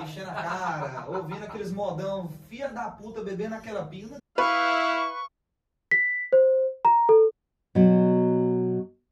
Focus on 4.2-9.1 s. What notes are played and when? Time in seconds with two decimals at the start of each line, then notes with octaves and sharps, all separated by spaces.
4.38 E4 B4 F5 C#6
5.91 B6
6.33 C5
6.85 A#5
7.09 A4
7.75 B2 F#3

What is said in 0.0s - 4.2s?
Encher na cara, ouvindo aqueles modão, filha da puta, bebendo aquela pinga.